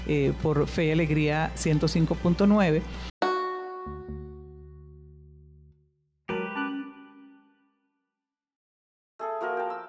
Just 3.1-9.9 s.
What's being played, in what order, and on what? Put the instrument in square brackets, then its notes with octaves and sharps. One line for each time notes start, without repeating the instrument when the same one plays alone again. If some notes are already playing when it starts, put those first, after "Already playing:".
[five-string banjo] F#4
[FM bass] D2
D2
[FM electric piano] F#3 A#4 A5 [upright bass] G#3 [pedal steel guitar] G4 B4
[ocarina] C#4 [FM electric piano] A5 D6 F#6
[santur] A3 G#4 A4
F3 A#3 F#4 A#4
G5 A5
E6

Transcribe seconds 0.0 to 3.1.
por Fe y Alegría 105.9,